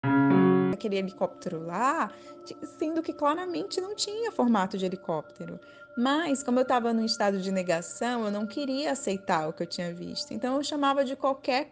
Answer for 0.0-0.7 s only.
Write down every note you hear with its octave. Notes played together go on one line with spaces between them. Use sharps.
C#3
F#3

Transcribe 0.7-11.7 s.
aquele helicóptero lá, sendo que claramente não tinha formato de helicóptero. Mas, como eu estava num estado de negação, eu não queria aceitar o que eu tinha visto. Então eu chamava de qualquer